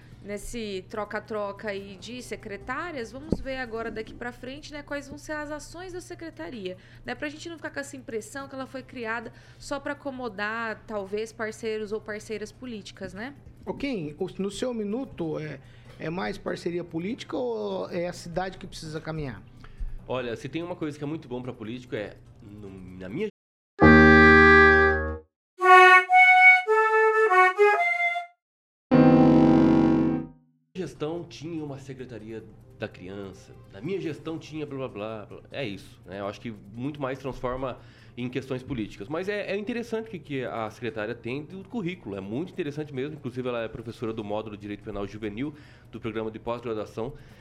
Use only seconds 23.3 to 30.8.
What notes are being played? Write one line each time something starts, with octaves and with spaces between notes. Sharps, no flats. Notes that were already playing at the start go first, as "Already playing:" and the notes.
D#2 G4 G#6
F#4
F#5
A4
A4
F#4
G#4
F5
F#1 D#3 B3 C4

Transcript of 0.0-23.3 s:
nesse troca-troca aí de secretárias, vamos ver agora daqui para frente, né, quais vão ser as ações da secretaria, né, para a gente não ficar com essa impressão que ela foi criada só para acomodar talvez parceiros ou parceiras políticas, né? Ok, no seu minuto é, é mais parceria política ou é a cidade que precisa caminhar? Olha, se tem uma coisa que é muito bom para político é no, na minha